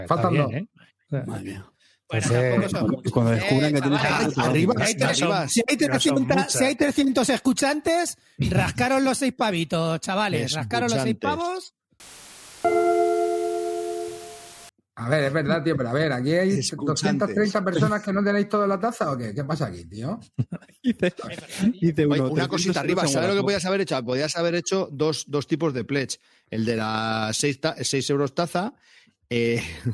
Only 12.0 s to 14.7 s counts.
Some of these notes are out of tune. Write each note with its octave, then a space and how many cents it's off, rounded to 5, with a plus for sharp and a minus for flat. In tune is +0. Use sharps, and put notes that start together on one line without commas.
F4 +0 A4 -30 F5 -20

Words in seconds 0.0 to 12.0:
ver, está Faltan bien, dos. ¿eh? O sea, Madre mía. Bueno, Entonces, tampoco son muchos, cuando eh, descubran que tienes chavales. que- Arriba, Si hay, No son- arriba. si hay no son 300, muchas. si hay 300 escuchantes, rascaron los seis pavitos, chavales. Rascaron los seis pavos.